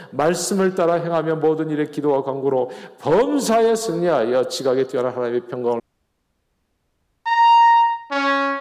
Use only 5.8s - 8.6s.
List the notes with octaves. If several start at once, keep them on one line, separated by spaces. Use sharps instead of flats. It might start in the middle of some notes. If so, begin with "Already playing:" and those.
A#5
C#4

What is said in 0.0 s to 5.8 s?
말씀을 따라 행하며 모든 일에 기도와 간구로 범사에 승리하여 지각에 뛰어난 하나님의 평강을